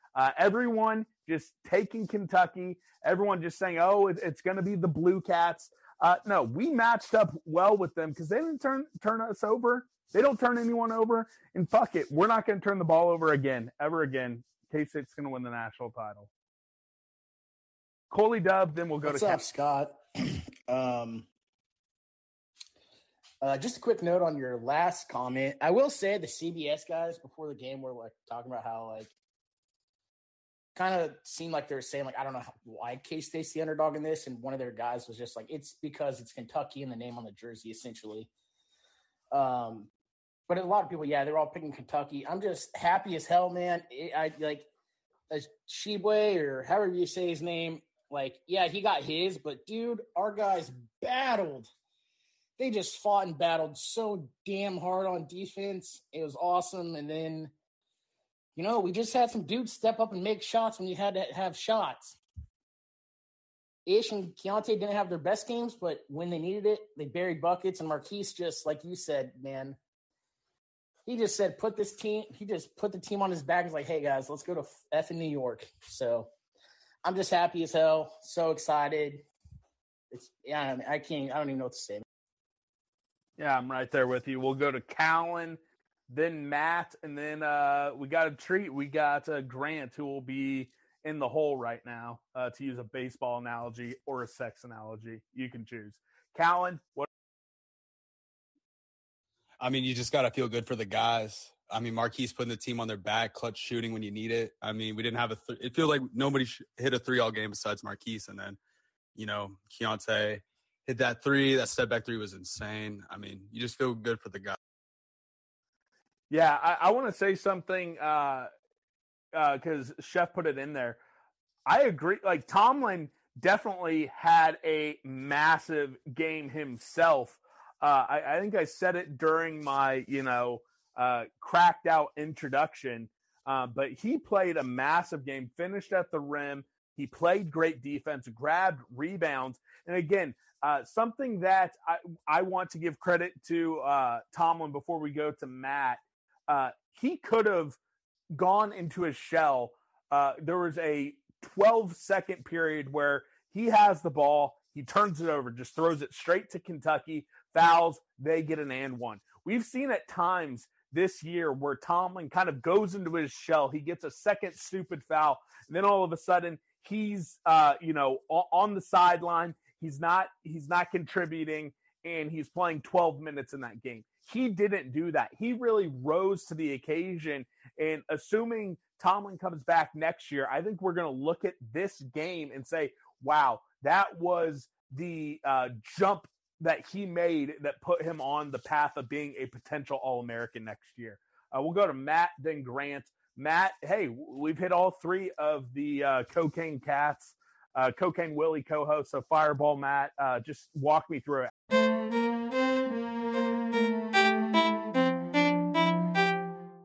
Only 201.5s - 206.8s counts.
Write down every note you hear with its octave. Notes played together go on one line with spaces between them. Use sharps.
A3 C5
A#3 A#4
C4 C5
A#3
C5
A3 A#4
G4
E4
F3 C4
D4
F3 E4
G4